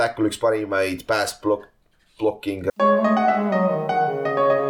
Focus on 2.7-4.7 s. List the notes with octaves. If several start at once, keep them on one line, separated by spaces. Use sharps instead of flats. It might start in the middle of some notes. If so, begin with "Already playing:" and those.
G#3 C#5
A3
D#5
F#5
E5
G#3
F#3 D#5
D#3
D#3 F#5
C#3
D#5
C#5
D#5